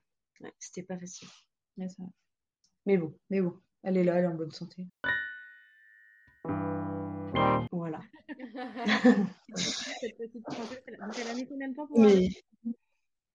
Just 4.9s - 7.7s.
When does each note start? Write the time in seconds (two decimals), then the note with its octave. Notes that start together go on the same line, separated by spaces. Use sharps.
5.04 F#6 A6 A#6
6.45 G2 E3
7.34 D#1 D#3 G3 C4 C7 G7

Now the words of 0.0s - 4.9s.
Ouais, c'était pas facile. Ouais, ça va. Mais bon, Mais bon, elle est là, elle est en bonne santé.